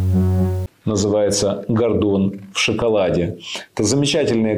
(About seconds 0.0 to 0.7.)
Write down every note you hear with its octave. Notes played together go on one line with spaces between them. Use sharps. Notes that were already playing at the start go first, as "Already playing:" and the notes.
Already playing: F#2
F#3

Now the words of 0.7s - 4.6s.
называется гордон в шоколаде. Это замечательные